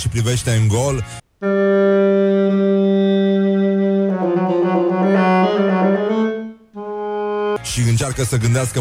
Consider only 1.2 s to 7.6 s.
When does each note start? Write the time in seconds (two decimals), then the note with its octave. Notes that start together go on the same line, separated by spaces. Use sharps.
1.42 G3
2.49 G3
4.09 F#3
4.22 F3
4.36 F#3
4.49 F3
4.62 F#3
4.75 F3
4.89 F#3
5.02 G3
5.16 F#3
5.43 G#3
5.56 G3
5.69 F#3
5.82 G3
5.96 G#3
6.09 A3
6.76 G#3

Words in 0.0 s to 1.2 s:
și privește în gol